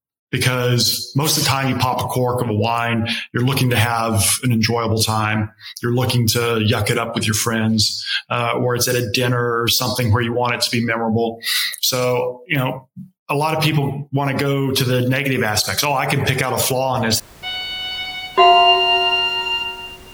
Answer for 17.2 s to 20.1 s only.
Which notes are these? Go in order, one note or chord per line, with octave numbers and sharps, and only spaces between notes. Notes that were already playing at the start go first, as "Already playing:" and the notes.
F#5
F#4 F5 A#5 F6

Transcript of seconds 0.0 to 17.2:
Because most of the time you pop a cork of a wine, you're looking to have an enjoyable time. You're looking to yuck it up with your friends, uh, or it's at a dinner or something where you want it to be memorable. So, you know, a lot of people want to go to the negative aspects. Oh, I can pick out a flaw in this.